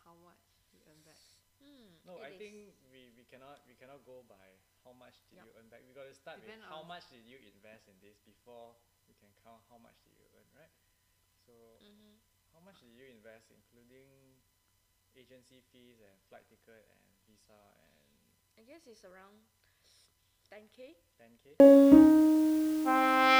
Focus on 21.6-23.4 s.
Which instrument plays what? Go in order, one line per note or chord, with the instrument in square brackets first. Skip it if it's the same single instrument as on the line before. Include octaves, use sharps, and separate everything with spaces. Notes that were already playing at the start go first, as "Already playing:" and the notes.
Already playing: [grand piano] C#4
D#4
[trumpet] C4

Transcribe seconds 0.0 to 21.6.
How much you earn back? Hmm, No, it I is. think we, we cannot we cannot go by how much did Yup. you earn back. We got to start Depend with how much did you invest in this before we can count how much did you earn, right? So Mhm. how much did you invest, including agency fees and flight ticket and visa and I guess it's around 10k, 10k?